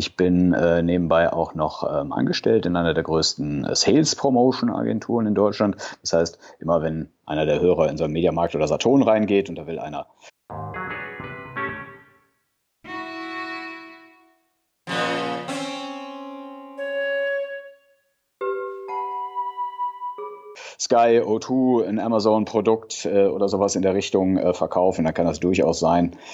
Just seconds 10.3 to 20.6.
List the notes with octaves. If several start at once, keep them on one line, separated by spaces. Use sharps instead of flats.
D#2 G#2
F#3 G#4
D4 F#4 G#4 B4 C#5
C3 B4
A3 C#4 G4 A4
E4 F#4
A#2 C#3 F3
C4 C#4
C#5
G4 B4
F#5 A5 B5
G#4